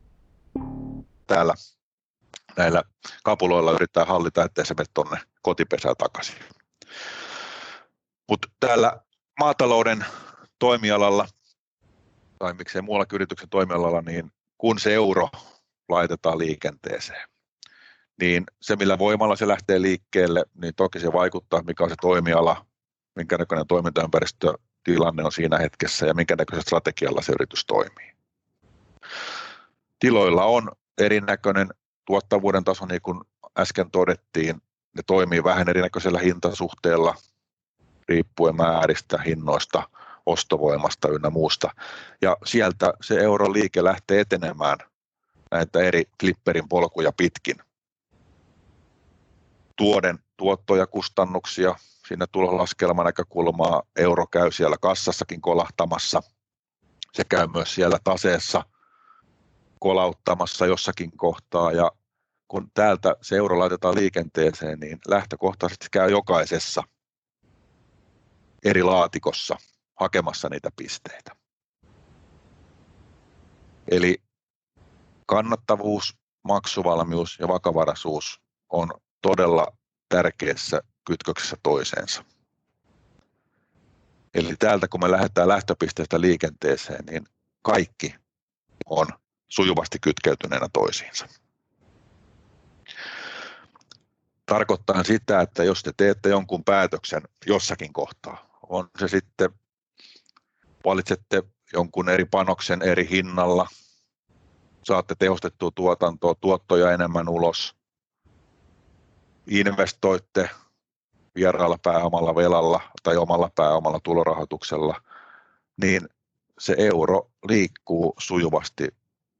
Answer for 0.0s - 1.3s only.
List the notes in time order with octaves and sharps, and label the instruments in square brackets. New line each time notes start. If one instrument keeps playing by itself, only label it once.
[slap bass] D1 D2 C4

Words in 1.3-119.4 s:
täällä näillä kapuloilla yrittää hallita, ettei se mene tuonne kotipesään takaisin. Mutta täällä maatalouden toimialalla, tai miksei muualla yrityksen toimialalla, niin kun se euro laitetaan liikenteeseen, niin se millä voimalla se lähtee liikkeelle, niin toki se vaikuttaa, mikä on se toimiala, minkä näköinen toimintaympäristötilanne on siinä hetkessä ja minkä näköisellä strategialla se yritys toimii. Tiloilla on erinäköinen tuottavuuden taso, niin kuin äsken todettiin, ne toimii vähän erinäköisellä hintasuhteella riippuen määristä, hinnoista, ostovoimasta ynnä muusta. Ja sieltä se euron liike lähtee etenemään näitä eri flipperin polkuja pitkin. Tuoden tuottoja, kustannuksia, sinne tulolaskelman näkökulmaa, euro käy siellä kassassakin kolahtamassa. Se käy myös siellä taseessa kolauttamassa jossakin kohtaa ja kun täältä se euro laitetaan liikenteeseen, niin lähtökohtaisesti käy jokaisessa eri laatikossa hakemassa niitä pisteitä. Eli kannattavuus, maksuvalmius ja vakavaraisuus on todella tärkeässä kytköksessä toiseensa. Eli täältä kun me lähdetään lähtöpisteestä liikenteeseen, niin kaikki on sujuvasti kytkeytyneenä toisiinsa. Tarkoittaa sitä, että jos te teette jonkun päätöksen jossakin kohtaa, on se sitten, valitsette jonkun eri panoksen eri hinnalla, saatte tehostettua tuotantoa, tuottoja enemmän ulos, investoitte vieraalla pääomalla velalla tai omalla pääomalla tulorahoituksella, niin se euro liikkuu sujuvasti